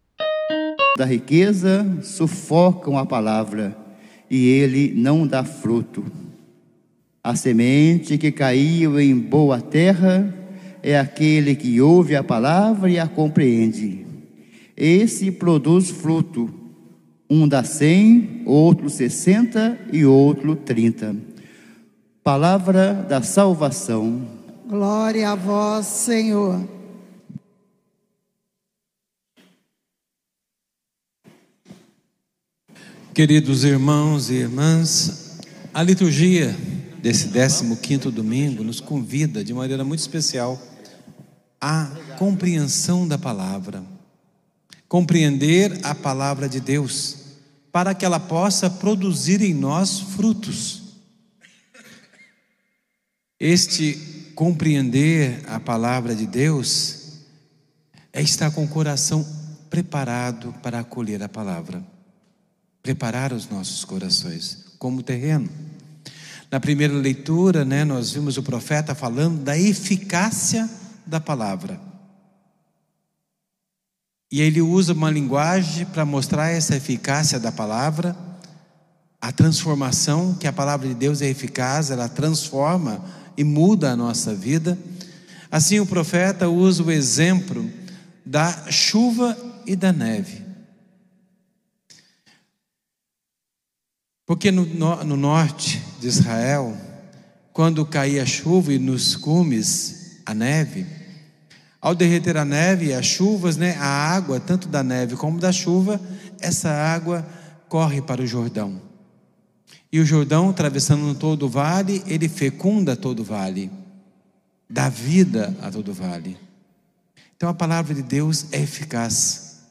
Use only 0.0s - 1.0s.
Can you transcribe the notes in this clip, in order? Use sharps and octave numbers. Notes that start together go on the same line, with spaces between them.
D#5
D#4
C#5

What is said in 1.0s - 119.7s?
da riqueza sufocam a palavra e ele não dá fruto. A semente que caiu em boa terra é aquele que ouve a palavra e a compreende. Esse produz fruto um dá cem, outro sessenta e outro trinta. Palavra da salvação. Glória a vós, Senhor. Queridos irmãos e irmãs, a liturgia desse 15 domingo nos convida de maneira muito especial à compreensão da palavra. Compreender a palavra de Deus para que ela possa produzir em nós frutos. Este compreender a palavra de Deus é estar com o coração preparado para acolher a palavra, preparar os nossos corações como terreno. Na primeira leitura, né, nós vimos o profeta falando da eficácia da palavra. E ele usa uma linguagem para mostrar essa eficácia da palavra, a transformação, que a palavra de Deus é eficaz, ela transforma e muda a nossa vida. Assim, o profeta usa o exemplo da chuva e da neve. Porque no, no, no norte de Israel, quando caía a chuva e nos cumes a neve, ao derreter a neve e as chuvas, né, a água, tanto da neve como da chuva, essa água corre para o Jordão. E o Jordão, atravessando todo o vale, ele fecunda todo o vale, dá vida a todo o vale. Então a palavra de Deus é eficaz,